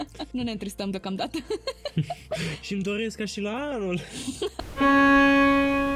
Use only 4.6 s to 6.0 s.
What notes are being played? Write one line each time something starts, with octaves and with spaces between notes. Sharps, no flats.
C#4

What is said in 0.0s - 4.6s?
nu ne întristăm deocamdată. și îmi doresc ca și la anul.